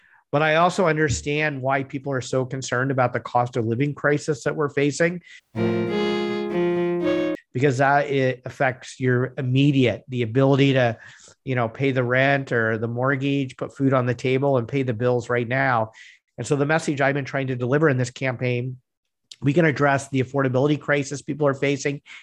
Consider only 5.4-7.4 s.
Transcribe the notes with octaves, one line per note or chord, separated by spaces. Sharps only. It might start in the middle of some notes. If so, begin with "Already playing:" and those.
A2 F3 A#4
G#3 F4 G#4
F3
D#4 F4 C#5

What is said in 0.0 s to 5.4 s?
But I also understand why people are so concerned about the cost of living crisis that we're facing,